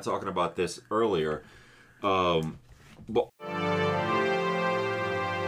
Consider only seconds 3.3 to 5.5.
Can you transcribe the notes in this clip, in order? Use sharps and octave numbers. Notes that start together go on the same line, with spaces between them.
G2 D3 F3 A4 D5
A2 F3 G4 C5
A2 F3 G4 C5
G2 F3 G4 C5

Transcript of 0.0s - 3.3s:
of talking about this earlier. Um, but